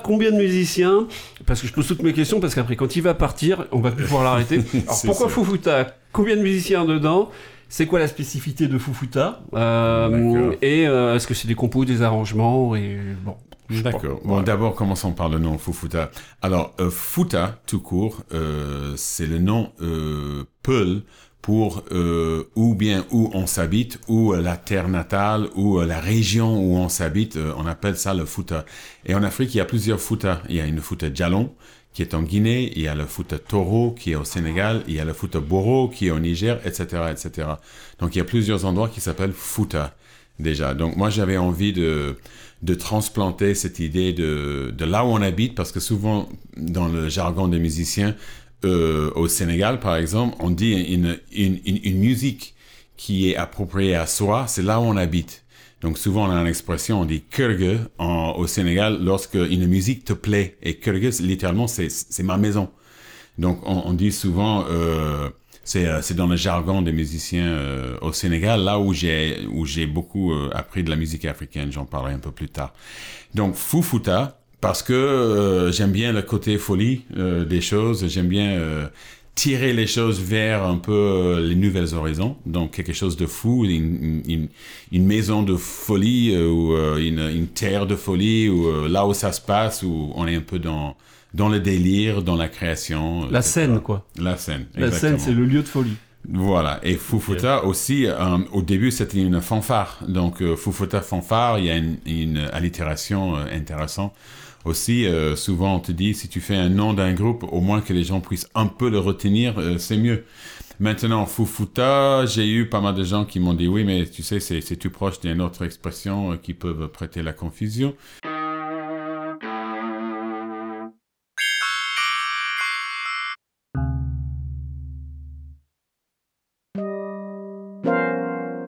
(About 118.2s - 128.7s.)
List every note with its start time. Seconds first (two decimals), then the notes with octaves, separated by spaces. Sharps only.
118.25 D#3
119.43 A2
121.38 G6 G#6 C7 C#7 F7 G7
121.61 C#6 E6 F#6
121.96 D6 F#6 A#6 D7 F#7
122.57 C#6 F#6 C7 D7
123.06 E6
123.75 D2 C3
126.75 G3 D#5
127.84 F3 B3 C#4 A#4 C5 F5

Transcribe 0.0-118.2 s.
Combien de musiciens? Parce que je pose toutes mes questions parce qu'après, quand il va partir, on va plus pouvoir l'arrêter. Alors, pourquoi ça. Fufuta? Combien de musiciens dedans? C'est quoi la spécificité de Fufuta? Euh. Et euh, est-ce que c'est des compos, des arrangements? Et bon. D'accord. Bon, d'abord, commençons par le nom Fufuta. Alors, euh, Futa, tout court, euh, c'est le nom euh, Peul pour euh, ou bien où on s'habite, ou euh, la terre natale, ou euh, la région où on s'habite. euh, on appelle ça le Futa. Et en Afrique, il y a plusieurs Futa. Il y a une Futa Djalon, qui est en Guinée, il y a le Futa Toro, qui est au Sénégal, il y a le Futa Boro, qui est au Niger, etc., etc. Donc, il y a plusieurs endroits qui s'appellent Futa déjà. Donc moi j'avais envie de de transplanter cette idée de de là où on habite parce que souvent dans le jargon des musiciens euh, au Sénégal par exemple on dit une une une, musique qui est appropriée à soi c'est là où on habite. Donc souvent on a une expression on dit kurge au Sénégal lorsque une musique te plaît et kurge littéralement c'est ma maison. Donc on, on dit souvent euh, c'est euh, c'est dans le jargon des musiciens euh, au Sénégal là où j'ai où j'ai beaucoup euh, appris de la musique africaine. J'en parlerai un peu plus tard. Donc Fufuta parce que euh, j'aime bien le côté folie euh, des choses. J'aime bien euh, tirer les choses vers un peu les nouvelles horizons. Donc quelque chose de fou une, une, une maison de folie ou une, une terre de folie ou là où ça se passe où on est un peu dans dans le délire dans la création La etc. scène, quoi. la scène La exactement. scène, c'est le lieu de folie. Voilà, et Fufuta aussi, euh, au début c'était une fanfare, donc euh, Fufuta fanfare, il y a une, une allitération euh, intéressante. Aussi, euh, souvent on te dit, si tu fais un nom d'un groupe, au moins que les gens puissent un peu le retenir, c'est mieux. Maintenant, Fufuta, j'ai eu pas mal de gens qui m'ont dit, oui, mais tu sais, c'est tout proche d'une autre expression qui peuvent prêter la confusion.